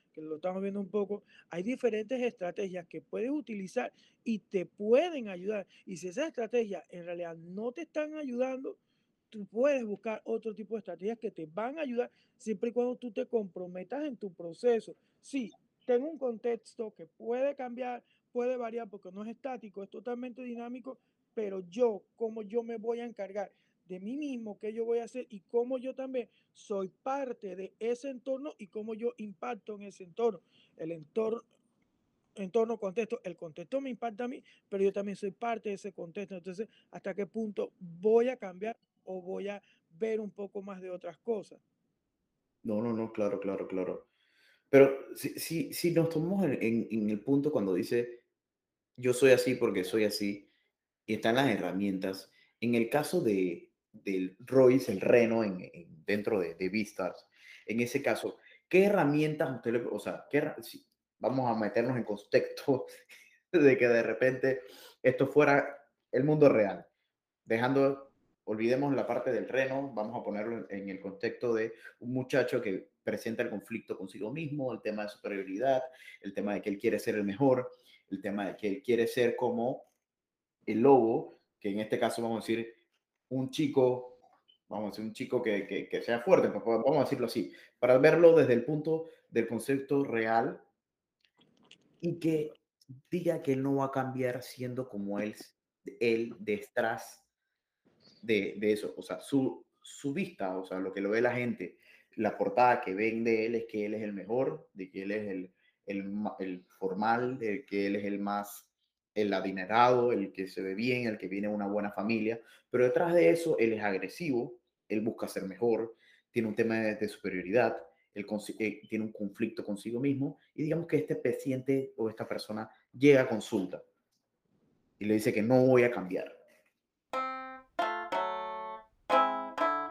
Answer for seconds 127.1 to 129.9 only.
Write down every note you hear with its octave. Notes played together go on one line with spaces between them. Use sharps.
C4
A3 F4
F#3 A3
G#3 A3 C4 E4
D3 E4